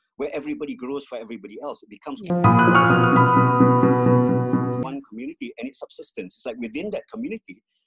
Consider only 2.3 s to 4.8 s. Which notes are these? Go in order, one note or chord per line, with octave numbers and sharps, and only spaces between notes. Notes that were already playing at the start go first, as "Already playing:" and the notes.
Already playing: F3
A#2 B5 D#6
D#6 F#6
F3
C#6 F6
B2 D#6
F6
B2 B5 D#6
B2
B2
B2
B2
B2
B2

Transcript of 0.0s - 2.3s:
where everybody grows for everybody else it becomes yeah.